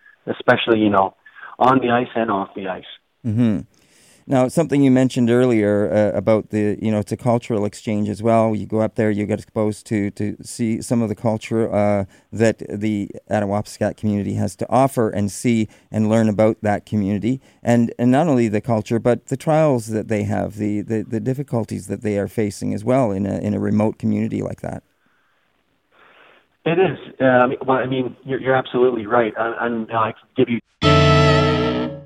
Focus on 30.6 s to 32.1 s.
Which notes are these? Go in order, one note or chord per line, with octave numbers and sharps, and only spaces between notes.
F2 D3 B3 D#4 A4 C#5 E5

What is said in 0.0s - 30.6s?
especially you know on the ice and off the ice. Mm-hmm. Now, something you mentioned earlier uh, about the, you know, it's a cultural exchange as well. You go up there, you get exposed to to see some of the culture uh, that the Attawapiskat community has to offer, and see and learn about that community, and and not only the culture, but the trials that they have, the the, the difficulties that they are facing as well in a in a remote community like that. It is. Um, well, I mean, you're, you're absolutely right. I, and I can give you